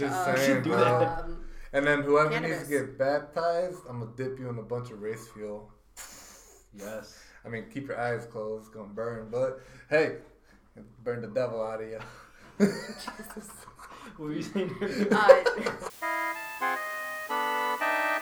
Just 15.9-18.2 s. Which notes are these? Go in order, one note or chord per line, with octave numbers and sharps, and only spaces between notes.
E4 D#5 F5
A5
C4 F4 G#4 F#5 C6
D#5
B3 D4 A4 B5
D4 D#4 D#5 E5 G5 A5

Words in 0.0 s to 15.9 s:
Just of, saying, do bro. that. Um, And then whoever Cannabis. needs to get baptized, I'm gonna dip you in a bunch of race fuel. Yes. I mean, keep your eyes closed, it's gonna burn, but hey, burn the devil out of you. What were you saying? uh,